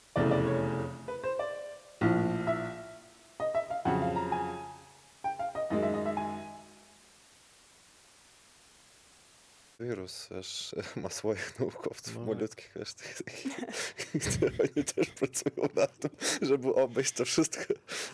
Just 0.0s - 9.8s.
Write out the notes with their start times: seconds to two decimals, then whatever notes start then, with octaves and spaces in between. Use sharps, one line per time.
0.16 F1 E2 C#3 E3 A3 D5
0.31 D5
0.47 C#5
1.08 B4
1.24 C5
1.39 D5
2.01 A#1 A2 F3
2.47 E5
3.40 D#5
3.55 E5
3.70 F5
3.85 F2 C#3 F#3 F#5
4.02 F5
4.16 A#5
4.32 G#5
5.24 G5
5.39 F5
5.55 D#5
5.70 F#2 D#3 G#3 D#5
5.83 E5
5.94 D#5
6.06 E5
6.17 G#5